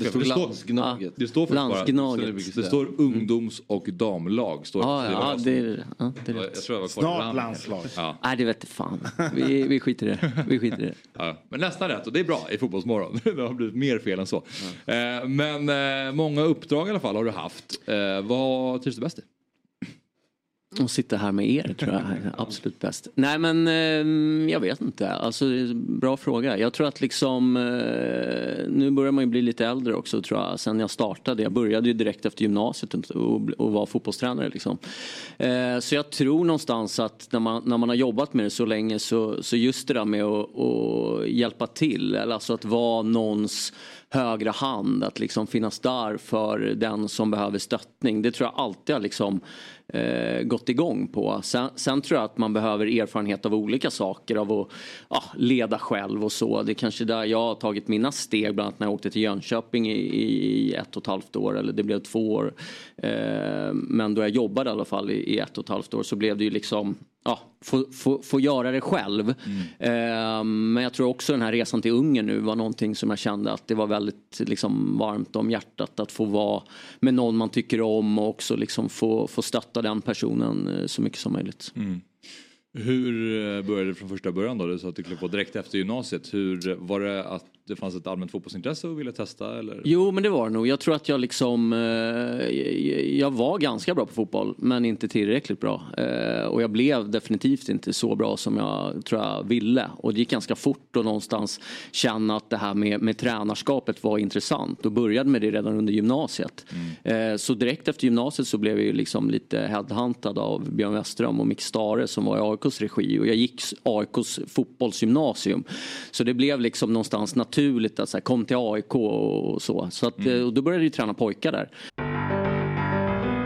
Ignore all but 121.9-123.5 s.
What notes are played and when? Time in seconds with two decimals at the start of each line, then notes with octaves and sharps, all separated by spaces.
121.98 G1
122.14 G2
122.30 G3
122.45 G1
122.61 G1
122.77 G2
122.92 G3
123.07 A#1
123.22 B3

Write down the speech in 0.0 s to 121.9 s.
Det står- Landsgnaget. Det står Landsgnaget. det står ungdoms och damlag. Står Ja, det ja, det är, ja, det är rätt. tror jag Snart landslag. Ja. Nej, det vet fan. Vi, vi skiter i det. Vi skiter i det. Ja, men nästan rätt och det är bra i Fotbollsmorgon. Det har blivit mer fel än så. Eh, men eh, många uppdrag i alla fall har du haft. Eh, vad trivs du bäst i? Och sitta här med er tror jag är absolut bäst. Nej men eh, jag vet inte. Alltså bra fråga. Jag tror att liksom eh, nu börjar man ju bli lite äldre också tror jag. Sen jag startade. Jag började ju direkt efter gymnasiet och, och var fotbollstränare liksom. Eh, så jag tror någonstans att när man, när man har jobbat med det så länge så, så just det där med att, att hjälpa till. Eller alltså att vara någons högra hand. Att liksom finnas där för den som behöver stöttning. Det tror jag alltid har liksom eh, gått igång på. Sen, sen tror jag att man behöver erfarenhet av olika saker. Av att ja, leda själv och så. Det är kanske där jag har tagit mina steg. Bland annat när jag åkte till Jönköping i, i ett och ett halvt år. Eller det blev två år. Eh, men då jag jobbade i alla fall i, i ett och ett halvt år så blev det ju liksom ja, få, få, få göra det själv. Eh, men jag tror också den här resan till Ungern nu var någonting som jag kände att det var väldigt liksom, varmt om hjärtat att få vara med någon man tycker om och också liksom få, få stötta den personen eh, så mycket som möjligt. Hur eh, började det från första början då? Du sa att du klev på direkt efter gymnasiet. Hur var det att det fanns ett allmänt fotbollsintresse och ville testa? Eller? Jo men det var det nog. Jag tror att jag liksom eh, Jag var ganska bra på fotboll men inte tillräckligt bra. Eh, och jag blev definitivt inte så bra som jag tror jag ville. Och det gick ganska fort att någonstans känna att det här med, med tränarskapet var intressant. Och började med det redan under gymnasiet. Eh, så direkt efter gymnasiet så blev jag ju liksom lite headhuntad av Björn Westerholm och Micke Stare som var i AIKs regi. Och jag gick AIKs fotbollsgymnasium. Så det blev liksom någonstans naturligt att så här, kom till AIK och så. så att, eh, och då började ju träna pojkar där.